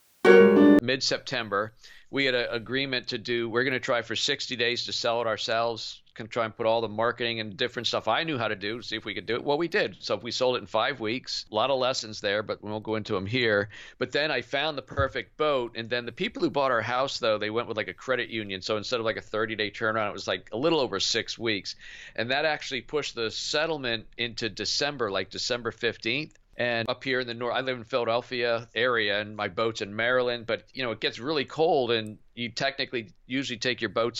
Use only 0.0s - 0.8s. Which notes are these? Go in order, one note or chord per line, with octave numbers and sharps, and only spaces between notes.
G3 F#4 A#4 C#5
G#3
D4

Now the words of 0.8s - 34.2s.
mid September. We had an agreement to do, we're going to try for 60 days to sell it ourselves, can try and put all the marketing and different stuff I knew how to do see if we could do it. Well, we did. So, we sold it in five weeks. A lot of lessons there, but we won't go into them here. But then I found the perfect boat. And then the people who bought our house, though, they went with like a credit union. So, instead of like a 30 day turnaround, it was like a little over six weeks. And that actually pushed the settlement into December, like December 15th. And up here in the north, I live in Philadelphia area, and my boat's in Maryland. But you know, it gets really cold, and you technically usually take your boats